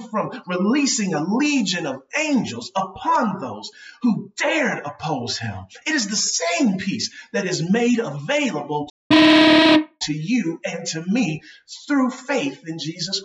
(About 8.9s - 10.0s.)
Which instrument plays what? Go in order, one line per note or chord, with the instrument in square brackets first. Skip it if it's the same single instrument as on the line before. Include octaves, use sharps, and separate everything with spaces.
[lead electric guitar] D#4 E4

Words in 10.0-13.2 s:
to you and to me through faith in Jesus